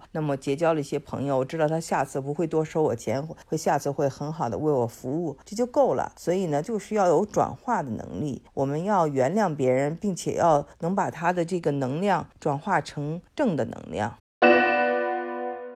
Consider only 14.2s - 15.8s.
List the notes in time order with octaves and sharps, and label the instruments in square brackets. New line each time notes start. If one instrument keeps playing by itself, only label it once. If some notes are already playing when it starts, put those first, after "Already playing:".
[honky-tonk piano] B3 F4 D5 F#6 A#6 E7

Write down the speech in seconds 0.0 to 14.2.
那么结交了一些朋友，我知道他下次不会多收我钱，会下次会很好的为我服务，这就够了。所以呢，就是要有转化的能力，我们要原谅别人，并且要能把他的这个能量转化成正的能量。